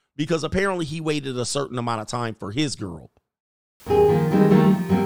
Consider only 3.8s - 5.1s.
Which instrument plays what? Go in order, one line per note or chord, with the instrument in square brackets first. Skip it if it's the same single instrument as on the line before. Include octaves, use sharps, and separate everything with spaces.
[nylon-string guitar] D#2 C4 G#4
D#3 F3 A#3
D#3 E3 G3 G#3 C4 D#4
D#3 F#3 G3 A3 A#3
F3
F#3 G3 A#3 C4